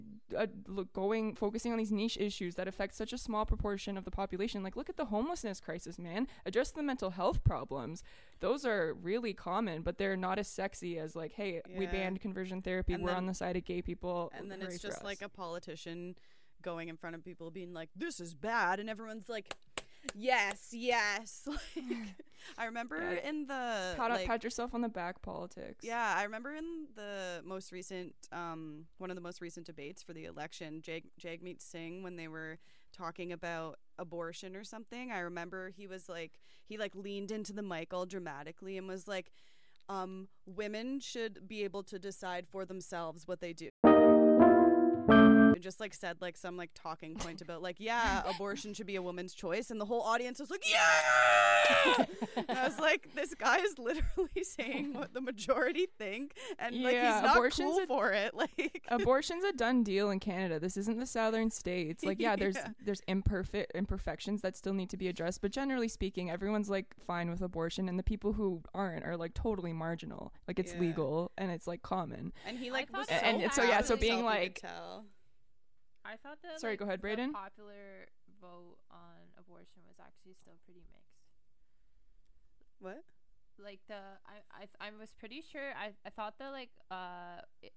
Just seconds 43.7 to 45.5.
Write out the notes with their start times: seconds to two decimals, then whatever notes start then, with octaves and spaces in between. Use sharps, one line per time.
43.84 A#3 D#4 G4 D#5
44.37 B3 E4 F4
45.08 C2 A3 C#4 E5 D6 G6